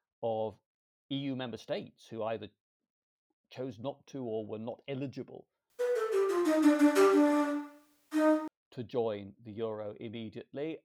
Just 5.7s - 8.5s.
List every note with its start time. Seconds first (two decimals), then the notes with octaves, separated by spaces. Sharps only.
5.79 B4
5.96 A4
6.12 G4
6.29 F4
6.45 D#4
6.63 D4
6.79 D4
6.96 G4
7.13 D4
8.13 D#4